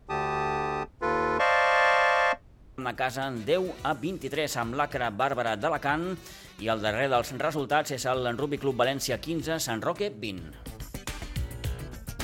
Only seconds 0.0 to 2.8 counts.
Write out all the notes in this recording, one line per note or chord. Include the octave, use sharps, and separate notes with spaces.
D2 D3 G4 A5 D#6
D#2 F4 A4 B4
C5 D5 D#5 F5 A5 C#6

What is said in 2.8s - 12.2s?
amb la casa 10 a 23 amb l'Acra Bàrbara d'Alacant i el darrer dels resultats és el Rugby Club València 15, Sant Roque 20.